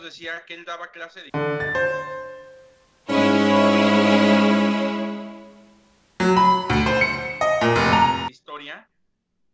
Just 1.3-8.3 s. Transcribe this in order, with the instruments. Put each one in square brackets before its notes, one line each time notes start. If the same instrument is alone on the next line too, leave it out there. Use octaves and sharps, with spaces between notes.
[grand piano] D3
A6
C5
[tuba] G#2 [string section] G#3 E4 C#5 [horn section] C#4
[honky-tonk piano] F#3
B5
D2
C5
C#7
D#5
A#2
F1
A#5